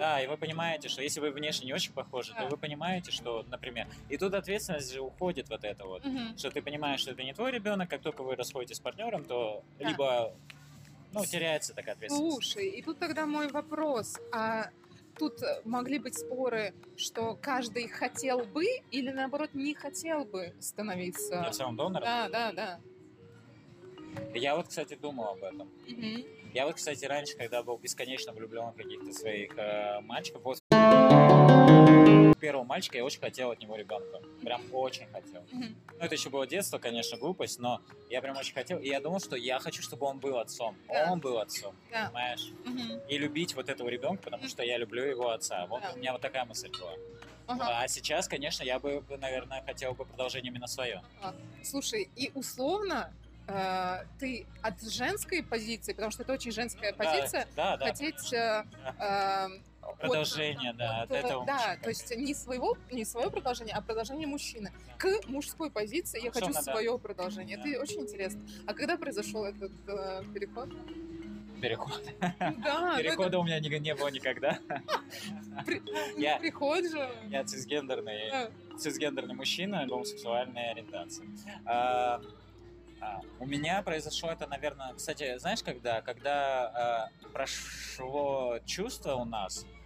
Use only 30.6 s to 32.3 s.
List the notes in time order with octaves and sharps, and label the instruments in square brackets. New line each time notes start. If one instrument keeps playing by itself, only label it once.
[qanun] A3
C4
D3
F#3
C4
D#3
D#3
G#3